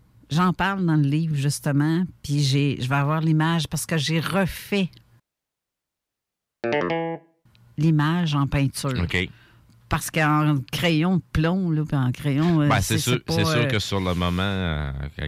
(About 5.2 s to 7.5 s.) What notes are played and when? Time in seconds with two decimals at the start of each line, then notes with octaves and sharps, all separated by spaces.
6.64 A#2
6.73 D3
6.81 F2
6.90 E3